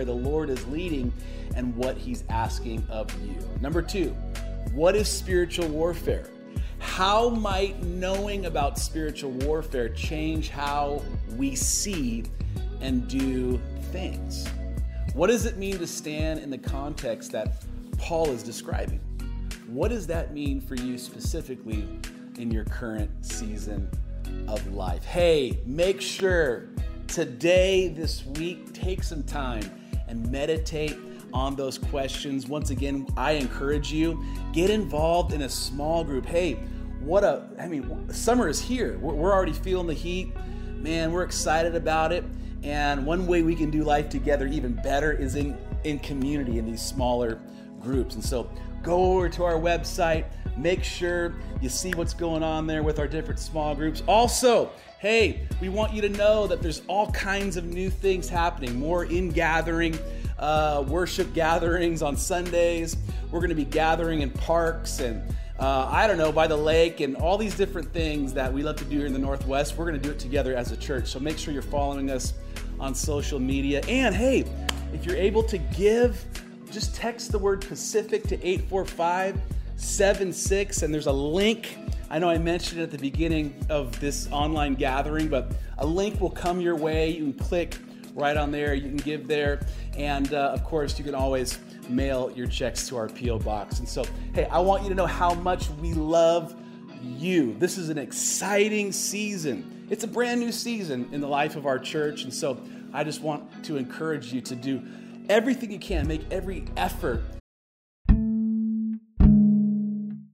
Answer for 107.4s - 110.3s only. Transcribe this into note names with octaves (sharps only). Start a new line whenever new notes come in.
A3
D3 G#3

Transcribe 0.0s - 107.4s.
the Lord is leading and what He's asking of you? Number two, what is spiritual warfare? How might knowing about spiritual warfare change how we see and do things? What does it mean to stand in the context that Paul is describing? What does that mean for you specifically in your current season of life? Hey, make sure today, this week, take some time and meditate on those questions. Once again, I encourage you get involved in a small group. Hey, what a, I mean, summer is here. We're, already feeling the heat. Man, we're excited about it. And one way we can do life together even better is in, in community in these smaller groups. And so go over to our website, make sure you see what's going on there with our different small groups. Also, hey, we want you to know that there's all kinds of new things happening, more in gathering. Uh, worship gatherings on Sundays. We're going to be gathering in parks and uh, I don't know, by the lake and all these different things that we love to do here in the Northwest. We're going to do it together as a church. So make sure you're following us on social media. And hey, if you're able to give, just text the word Pacific to 845 76, and there's a link. I know I mentioned it at the beginning of this online gathering, but a link will come your way. You can click right on there, you can give there. And uh, of course, you can always mail your checks to our P.O. box. And so, hey, I want you to know how much we love you. This is an exciting season. It's a brand new season in the life of our church. And so, I just want to encourage you to do everything you can, make every effort